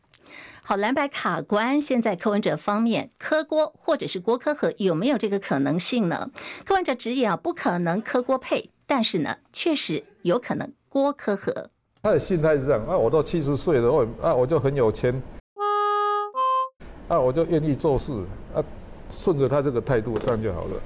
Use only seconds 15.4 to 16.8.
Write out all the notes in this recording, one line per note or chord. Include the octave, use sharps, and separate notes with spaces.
G#4
C5